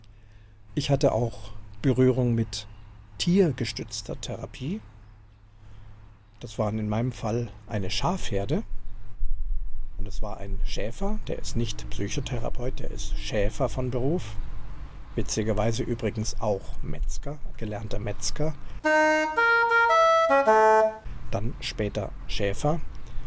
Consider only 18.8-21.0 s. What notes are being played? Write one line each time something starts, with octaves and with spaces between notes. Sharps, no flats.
D#4
A#4
A#4
E5
C#4
A3